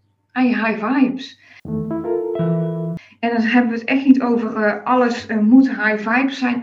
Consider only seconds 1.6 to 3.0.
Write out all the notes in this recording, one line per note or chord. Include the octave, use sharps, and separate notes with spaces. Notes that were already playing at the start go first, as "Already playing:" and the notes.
E2 D#3 A3
E4
F4 A4 A#4
E3 E5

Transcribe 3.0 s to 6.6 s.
En dan hebben we het echt niet over eh, alles eh, moet high vibes zijn,